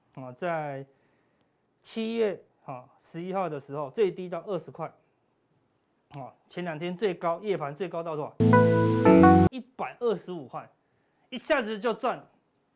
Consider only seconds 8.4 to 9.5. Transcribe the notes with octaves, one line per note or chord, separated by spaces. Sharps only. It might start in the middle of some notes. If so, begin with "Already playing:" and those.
Already playing: A2 E3 A3 B3
B4
F#2 E3 A4
F#4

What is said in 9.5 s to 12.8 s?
一百二十五块。一下子就赚，